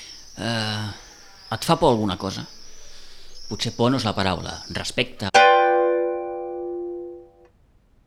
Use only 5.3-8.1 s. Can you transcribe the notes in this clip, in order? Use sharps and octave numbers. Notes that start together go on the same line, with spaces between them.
F4 B4 D5 G5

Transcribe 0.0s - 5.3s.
Uh, et fa por alguna cosa? Potser por no és la paraula, respecte